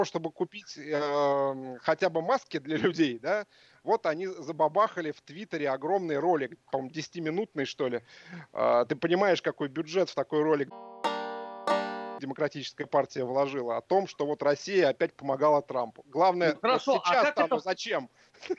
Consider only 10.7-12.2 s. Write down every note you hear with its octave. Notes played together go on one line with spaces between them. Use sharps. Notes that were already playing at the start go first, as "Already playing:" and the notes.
Already playing: G3 A#3
G3 A#3 D4 A#4
G3 A#3 D4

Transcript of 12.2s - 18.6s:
Демократическая партия вложила? О том, что вот Россия опять помогала Трампу. Главное, ну, хорошо, вот сейчас а там, это... зачем?